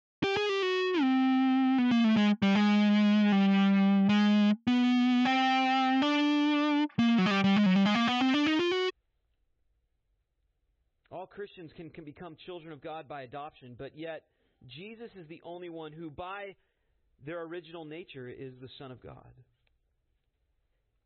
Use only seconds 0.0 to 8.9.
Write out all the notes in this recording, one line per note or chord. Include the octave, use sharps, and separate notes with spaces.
G4
G#4
G4
F#4
C4
B3
A#3
A3
G#3
G3
G#3
G3
G#3
B3
C4
D4
A#3
F#3
G#3
G3
G3
G#3
F#3
G3
G#3
A#3
B3
C4
D4
D#4
F4
F#4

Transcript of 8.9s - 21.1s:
All Christians can, can become children of God by adoption, but yet Jesus is the only one who, by their original nature, is the Son of God.